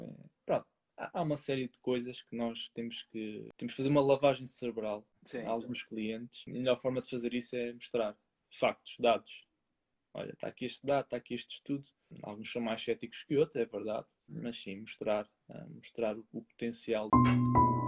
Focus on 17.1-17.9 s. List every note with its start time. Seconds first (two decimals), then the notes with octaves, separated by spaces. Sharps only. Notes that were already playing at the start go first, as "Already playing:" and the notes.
17.13 B2 C6
17.55 B5